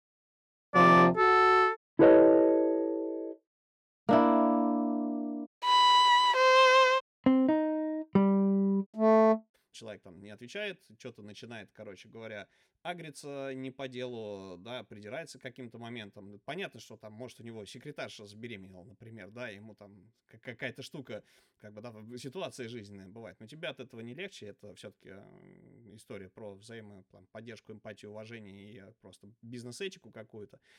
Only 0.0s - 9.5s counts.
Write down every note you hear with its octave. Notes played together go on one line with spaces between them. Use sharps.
D#2 C3 F3 D5
F#4 A4
E4 G4 A4 B4 C#5 D#5
A#3 D4 E4
B5
C5
C4
D#4
G3
A3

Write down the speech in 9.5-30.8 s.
человек там не отвечает, что-то начинает, короче говоря, агриться не по делу, да, придирается к каким-то моментам. Понятно, что там, может, у него секретарша забеременела, например, да, ему там какая-то штука, как бы, да, ситуация жизненная бывает. Но тебе от этого не легче, это все-таки история про взаимоподдержку, эмпатию, уважение и просто бизнес-этику какую-то.